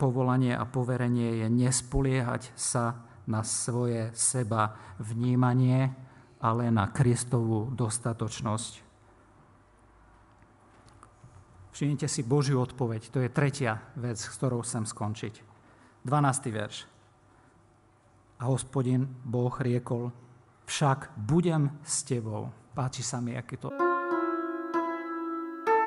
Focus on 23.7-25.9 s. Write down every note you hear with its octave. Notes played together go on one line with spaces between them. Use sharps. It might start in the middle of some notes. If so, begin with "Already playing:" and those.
Already playing: C#4
F4
E4
E4
A4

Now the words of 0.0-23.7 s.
povolanie a poverenie je nespoliehať sa na svoje seba vnímanie, ale na Kristovú dostatočnosť. Všimnite si Božiu odpoveď. To je tretia vec, s ktorou chcem skončiť. 12. verš. A hospodin Boh riekol, však budem s tebou. Páči sa mi, ako to,